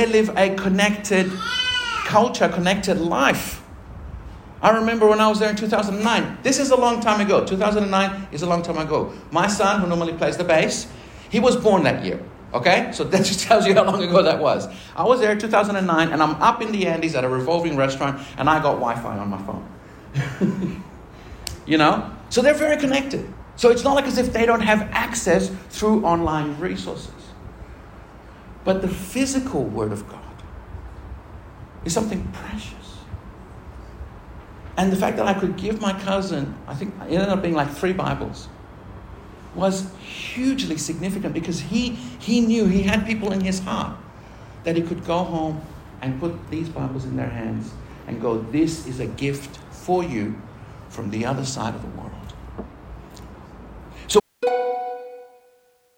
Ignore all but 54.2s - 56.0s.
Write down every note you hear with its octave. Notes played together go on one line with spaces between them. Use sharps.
B4 F#5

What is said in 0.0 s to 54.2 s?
live a connected culture, connected life. I remember when I was there in 2009. This is a long time ago. 2009 is a long time ago. My son, who normally plays the bass, he was born that year. Okay? So that just tells you how long ago that was. I was there in 2009 and I'm up in the Andes at a revolving restaurant and I got Wi Fi on my phone. you know? So they're very connected. So it's not like as if they don't have access through online resources. But the physical Word of God is something precious. And the fact that I could give my cousin, I think it ended up being like three Bibles, was hugely significant because he, he knew he had people in his heart that he could go home and put these Bibles in their hands and go, This is a gift for you from the other side of the world. So